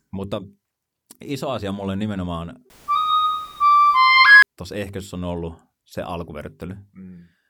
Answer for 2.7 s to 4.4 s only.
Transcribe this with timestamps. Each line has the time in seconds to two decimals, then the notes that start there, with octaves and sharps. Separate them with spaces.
2.88 D6
2.95 D#6
3.60 D6
3.93 C6
4.25 G#6